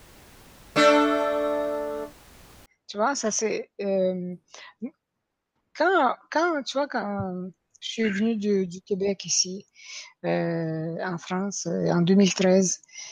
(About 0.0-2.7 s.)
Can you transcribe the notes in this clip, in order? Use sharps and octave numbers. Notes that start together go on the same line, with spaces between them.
A3 D4 A4